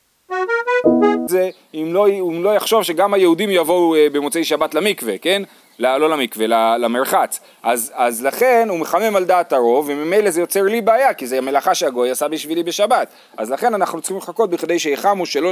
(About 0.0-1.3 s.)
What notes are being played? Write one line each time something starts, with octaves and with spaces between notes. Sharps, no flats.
F#4
A#4
B4
B3 E4 B4 D#5
G#4